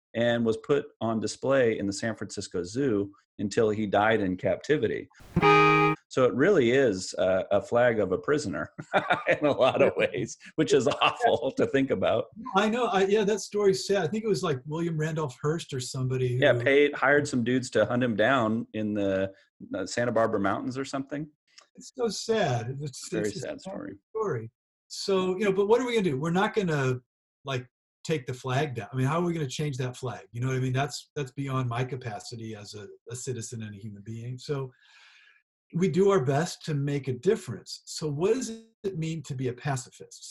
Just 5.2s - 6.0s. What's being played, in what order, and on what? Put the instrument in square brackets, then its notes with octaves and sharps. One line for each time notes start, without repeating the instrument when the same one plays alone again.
[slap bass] F3
[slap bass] D#3 [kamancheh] G#4